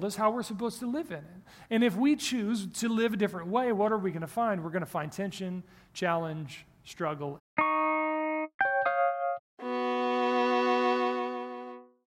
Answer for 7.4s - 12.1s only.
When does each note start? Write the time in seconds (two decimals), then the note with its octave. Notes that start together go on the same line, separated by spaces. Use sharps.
7.58 D#4 C#6
8.61 C#5 G5 G6
8.86 C#5 F5 D#6
9.62 B3 F#4